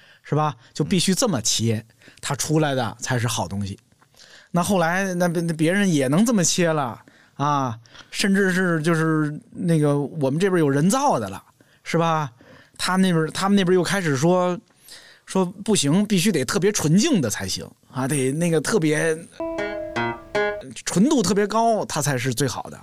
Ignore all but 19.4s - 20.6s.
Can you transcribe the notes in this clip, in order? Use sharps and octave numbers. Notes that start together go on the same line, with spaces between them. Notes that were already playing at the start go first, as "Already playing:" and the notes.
Already playing: E4
G#3
A#2
G#3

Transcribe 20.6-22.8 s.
纯度特别高，它才是最好的。